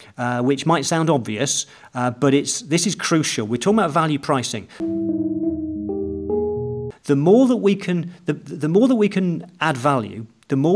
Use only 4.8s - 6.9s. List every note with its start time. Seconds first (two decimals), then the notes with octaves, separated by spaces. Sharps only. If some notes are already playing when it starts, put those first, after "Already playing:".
Already playing: G3 E4
4.95 G3
5.09 D#4
5.22 D#4
5.43 E4
5.49 E2 D#4
5.76 G#3
5.89 G4
6.03 E2
6.30 A#3 G#4
6.56 B2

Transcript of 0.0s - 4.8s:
uh, which might sound obvious, uh, but it's this is crucial. We're talking about value pricing.